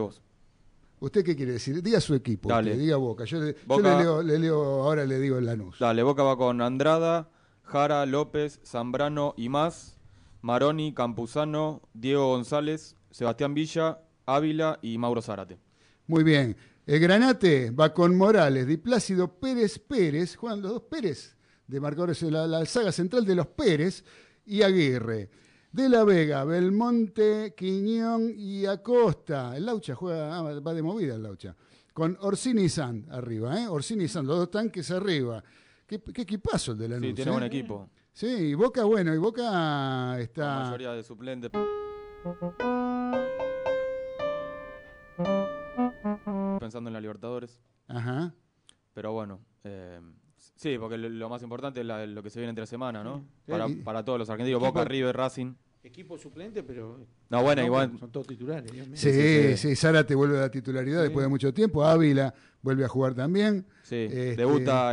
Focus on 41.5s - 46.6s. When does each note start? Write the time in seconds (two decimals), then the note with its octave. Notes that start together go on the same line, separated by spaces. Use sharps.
41.54 G#3 G#4
42.25 F3
42.42 F3
42.60 B3 B4
43.13 C5
43.39 C5
43.66 C5
44.19 D5
45.19 F3
45.25 G3 D5
45.78 B3
46.05 G#3
46.27 G#3
46.31 G3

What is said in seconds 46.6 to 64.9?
pensando en la Libertadores. Ajá. Pero bueno, eh, sí, porque lo, lo más importante es la- lo que se viene entre semana, ¿no? Sí. Para, Y- para todos los argentinos, Equipo- Boca, River, Racing. Equipo suplente, pero. No, bueno, igual- Son todos titulares. Dios mío. Sí, sí, sí, Zárate vuelve a la titularidad Sí. después de mucho tiempo. Ávila vuelve a jugar también. Sí, Este, debuta